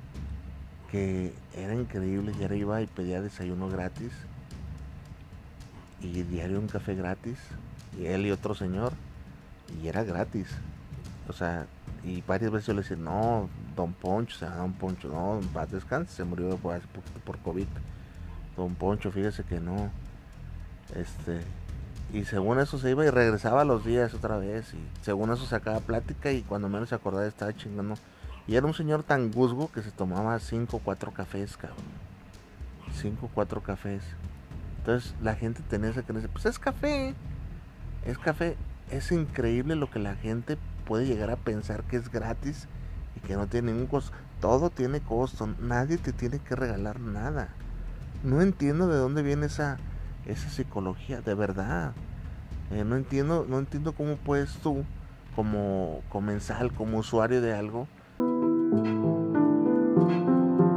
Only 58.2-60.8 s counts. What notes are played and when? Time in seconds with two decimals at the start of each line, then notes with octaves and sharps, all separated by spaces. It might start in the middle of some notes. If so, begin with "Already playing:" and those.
Already playing: B3 E4
58.42 E4
58.72 A2
59.04 E3
59.35 D4
59.66 B3
59.96 F3
60.27 C4
60.59 F3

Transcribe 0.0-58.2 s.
que era increíble, ya iba y pedía desayuno gratis y diario un café gratis y él y otro señor, y era gratis. O sea, y varias veces yo le decía, no, don Poncho, o sea, don Poncho, no, paz descanse, se murió por, por COVID. Don Poncho, fíjese que no. Este, y según eso se iba y regresaba los días otra vez. Y según eso sacaba plática y cuando menos se acordaba estaba chingando. Y era un señor tan guzgo que se tomaba 5 o 4 cafés, cabrón. 5 o 4 cafés. Entonces la gente tenía esa creencia, pues es café es café. Es increíble lo que la gente puede llegar a pensar que es gratis y que no tiene ningún costo. Todo tiene costo. Nadie te tiene que regalar nada. No entiendo de dónde viene esa, esa psicología, de verdad. Eh, no entiendo, no entiendo cómo puedes tú, como comensal, como usuario de algo,